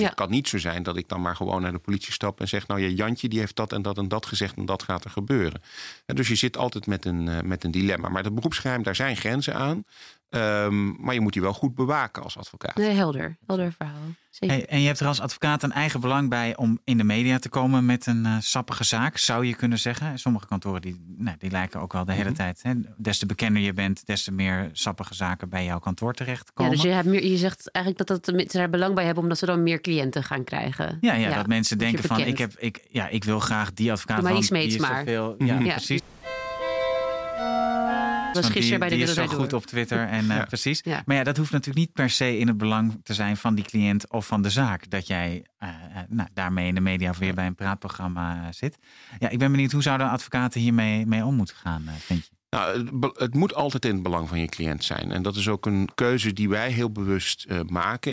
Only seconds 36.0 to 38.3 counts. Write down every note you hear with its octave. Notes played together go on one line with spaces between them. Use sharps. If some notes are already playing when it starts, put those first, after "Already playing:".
C5 E5
E4 C5
E5
A#3 F#5
C4 G#5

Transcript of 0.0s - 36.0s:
het kan niet zo zijn dat ik dan maar gewoon naar de politie stap en zeg: Nou ja, Jantje die heeft dat en dat en dat gezegd en dat gaat er gebeuren. En dus je zit altijd met een, eh, met een dilemma. Maar het beroepsgeheim, daar zijn grenzen aan. Ehm, maar je moet die wel goed bewaken als advocaat. Nee, helder. Helder verhaal. Zeker. Hey, en je hebt er als advocaat een eigen belang bij om in de media te komen met een eh, sappige zaak, zou je kunnen zeggen. Sommige kantoren die, nou, die lijken ook wel de hele Mhm. tijd. Hè, des te bekender je bent, des te meer sappige zaken bij jouw kantoor Ja, terechtkomen. dus je, hebt meer, je zegt eigenlijk dat, dat ze er belang bij hebben omdat ze dan meer cliënten gaan krijgen. Ja, ja, dat mensen denken van ik, heb, ik, ja, ik wil graag die advocaat. Maar die is maar. zoveel- Mhm. ja, Ja, die precies.